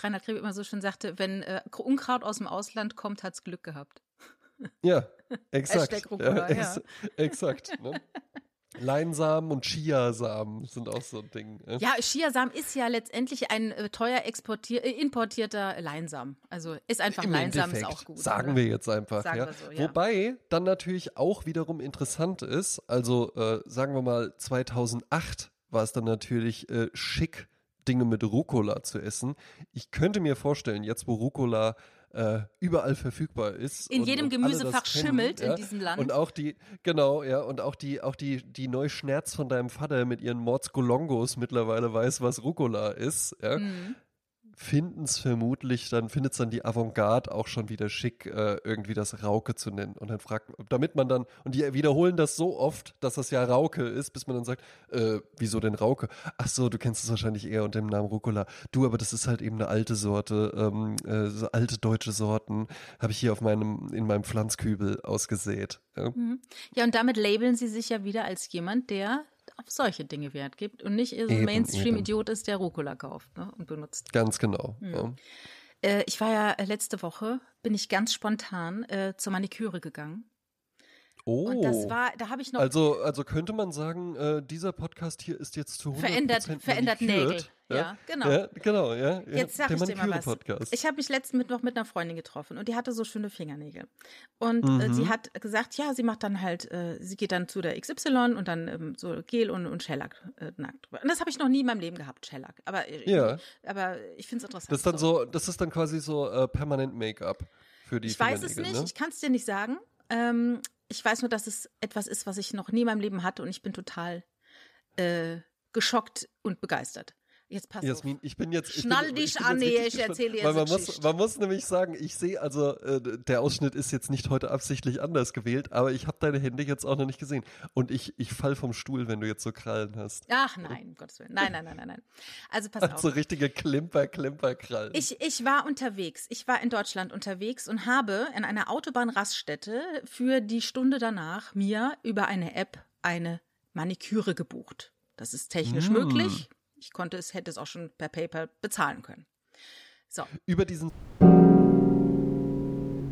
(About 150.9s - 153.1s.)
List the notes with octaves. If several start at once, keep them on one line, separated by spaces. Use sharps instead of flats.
C#3 F3 G3 A#3 D#4 F#4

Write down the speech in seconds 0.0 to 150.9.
Reinhard Grebe immer so schön sagte, wenn äh, Unkraut aus dem Ausland kommt, hat's Glück gehabt. Ja, exakt. Rucola, ja. Exakt. Ne? Leinsamen und Chiasamen sind auch so ein Ding. ne? Ja, Chiasamen ist ja letztendlich ein äh, teuer exportier äh, importierter Leinsamen. Also ist einfach Im Leinsamen ist Endeffekt, auch gut. Sagen oder? wir jetzt einfach. Ja. so, ja. Wobei dann natürlich auch wiederum interessant ist, also äh, sagen wir mal 2008 war es dann natürlich äh, schick, Dinge mit Rucola zu essen. Ich könnte mir vorstellen, jetzt wo Rucola äh, überall verfügbar ist. In und, jedem und Gemüsefach schimmelt in ja, diesem Land. Und auch die, genau, ja, und auch die, auch die, die Neuschnerz von deinem Vater mit ihren Mordsgolongos mittlerweile weiß, was Rucola ist, ja. Mhm. Finden's vermutlich, dann findet's dann die Avantgarde auch schon wieder schick, äh, irgendwie das Rauke zu nennen. Und dann fragt, damit man dann, und die wiederholen das so oft, dass das ja Rauke ist, bis man dann sagt, äh, wieso denn Rauke? Ach so, du kennst es wahrscheinlich eher unter dem Namen Rucola. Du, aber das ist halt eben eine alte Sorte, ähm, äh, so alte deutsche Sorten, habe ich hier auf meinem, in meinem Pflanzkübel ausgesät. Ja. Ja, und damit labeln sie sich ja wieder als jemand, der auf solche Dinge Wert gibt und nicht so ein Mainstream-Idiot ist, der Rucola kauft ne, und benutzt. Ganz genau. Ja. Äh, ich war ja äh, letzte Woche, bin ich ganz spontan äh, zur Maniküre gegangen. Oh. Und das war, da habe ich noch Also, also könnte man sagen, äh, dieser Podcast hier ist jetzt zu 100% verändert, verändert Nägel. manikürt. Ja, genau. Ja, genau, ja. ja. Jetzt sag ich dir mal was. Maniküre-Podcast. Ich habe mich letzten Mittwoch mit einer Freundin getroffen und die hatte so schöne Fingernägel. Und Mhm. äh, sie hat gesagt, ja, sie macht dann halt, äh, sie geht dann zu der XY und dann ähm, so Gel und, und Shellac äh, nackt drüber. Und das habe ich noch nie in meinem Leben gehabt, Shellac. Aber, äh, Ja. aber ich finde es interessant. Das ist dann so, das ist dann quasi so äh, permanent Make-up für die Ich weiß es Fingernägel, nicht, Ne? ich kann es dir nicht sagen. Ähm, ich weiß nur, dass es etwas ist, was ich noch nie in meinem Leben hatte und ich bin total äh, geschockt und begeistert. Jetzt pass Jasmin, auf. ich bin jetzt. Ich Schnall bin, dich ich an, nee, ich erzähle jetzt Weil man muss, man muss nämlich sagen, ich sehe also, äh, der Ausschnitt ist jetzt nicht heute absichtlich anders gewählt, aber ich habe deine Hände jetzt auch noch nicht gesehen. Und ich, ich fall vom Stuhl, wenn du jetzt so Krallen hast. Ach nein, Gottes Willen. Nein, nein, nein, nein, nein. Also pass auf. So richtige Klimper, Klimperkrallen. Ich, ich war unterwegs. Ich war in Deutschland unterwegs und habe in einer Autobahnraststätte für die Stunde danach mir über eine App eine Maniküre gebucht. Das ist technisch möglich. Ich konnte es, hätte es auch schon per PayPal bezahlen können. So, Über diesen